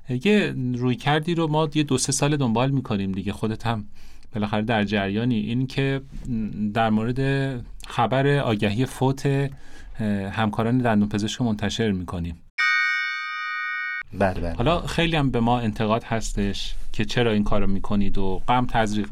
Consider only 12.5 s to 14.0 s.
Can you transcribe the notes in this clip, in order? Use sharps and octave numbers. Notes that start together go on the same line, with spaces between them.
D#6 F#6 G6 A#6 C#7 D7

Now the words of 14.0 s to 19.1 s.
بله بله. حالا خیلی هم به ما انتقاد هستش که چرا این کارو می‌کنید و غم تزریق